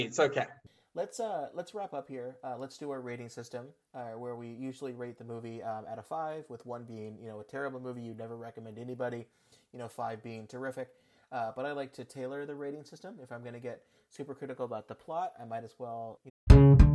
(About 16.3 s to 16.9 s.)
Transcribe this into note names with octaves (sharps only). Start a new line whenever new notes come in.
C#3
D3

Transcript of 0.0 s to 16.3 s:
It's okay. Let's uh let's wrap up here. Uh, let's do our rating system, uh, where we usually rate the movie um, out of five, with one being you know a terrible movie you'd never recommend anybody, you know five being terrific. Uh, but I like to tailor the rating system. If I'm going to get super critical about the plot, I might as well, you